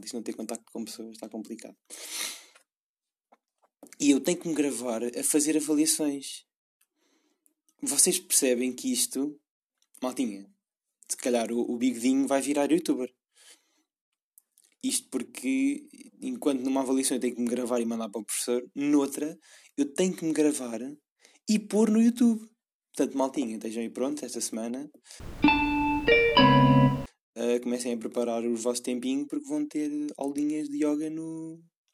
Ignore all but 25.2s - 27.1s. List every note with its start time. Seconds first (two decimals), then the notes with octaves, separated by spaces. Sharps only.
25.44 D4 A5
26.08 A#4 D5
26.37 C#2 B3 C4 C#5 B5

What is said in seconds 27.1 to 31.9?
Uh, comecem a preparar o vosso tempinho porque vão ter aulinhas de yoga no,